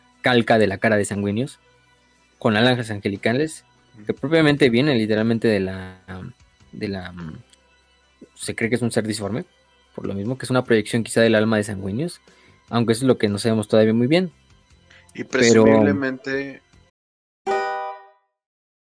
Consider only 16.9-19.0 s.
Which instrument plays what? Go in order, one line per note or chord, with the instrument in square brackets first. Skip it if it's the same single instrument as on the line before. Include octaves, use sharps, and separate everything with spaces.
[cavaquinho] G4 B4 D#5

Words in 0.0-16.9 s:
calca de la cara de Sanguinius, con alas angelicales, que propiamente viene literalmente de la. de la. se cree que es un ser disforme, por lo mismo que es una proyección quizá del alma de Sanguinius, aunque eso es lo que no sabemos todavía muy bien. Y Pero- presumiblemente,